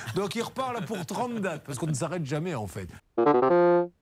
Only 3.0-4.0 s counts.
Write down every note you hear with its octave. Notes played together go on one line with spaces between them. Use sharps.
A#2
D3
B2
C3
F3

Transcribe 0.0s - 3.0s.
Donc, il repart là pour 30 dates, parce qu'on ne s'arrête jamais, en fait.